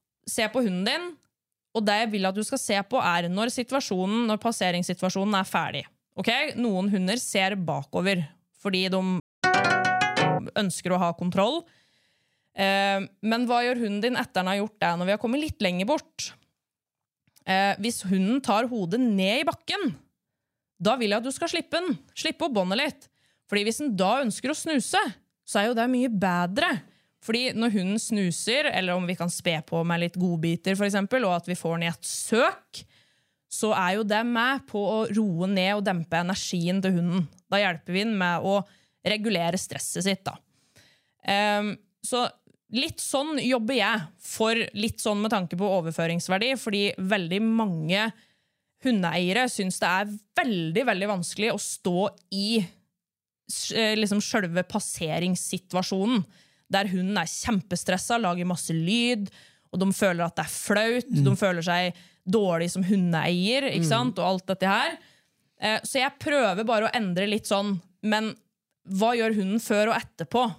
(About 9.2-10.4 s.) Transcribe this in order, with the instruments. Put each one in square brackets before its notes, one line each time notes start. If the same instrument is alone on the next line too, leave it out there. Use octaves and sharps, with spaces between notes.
[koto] F#4
B2 G3 G4
F4
F#4
F#4
G#4
C3 D#3 F#3 A4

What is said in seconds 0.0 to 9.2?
se på hunden din, og det jeg vil at du skal se på, er når når passeringssituasjonen er ferdig. Ok? Noen hunder ser bakover fordi de